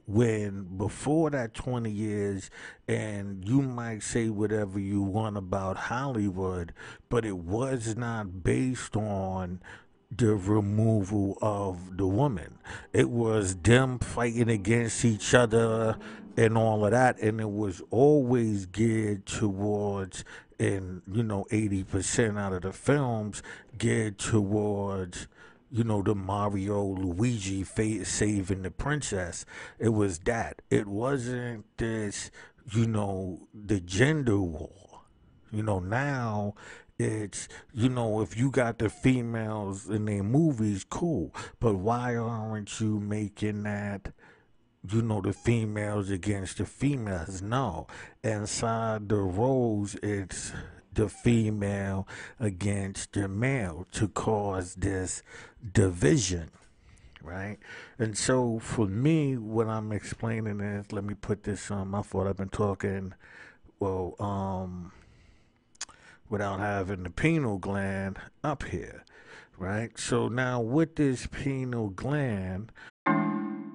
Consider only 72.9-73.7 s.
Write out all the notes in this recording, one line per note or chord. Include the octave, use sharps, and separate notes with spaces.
E3 G#3 A3 C#4 D4 E4